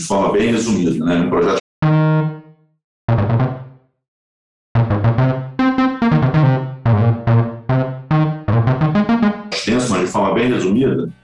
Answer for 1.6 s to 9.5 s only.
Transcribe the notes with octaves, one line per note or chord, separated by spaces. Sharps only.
D#3
A#2
G#2
A#2
C3
A#2
G#2
A#2
C3
C4
C4
A#3
D#3
C3
D#3
C3
A#2
G#2
A#2
A#2
C3
D#3
G#2
A#2
C3
D#3
G#3
A#3
G#3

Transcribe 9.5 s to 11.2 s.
extenso, mas de forma bem resumida,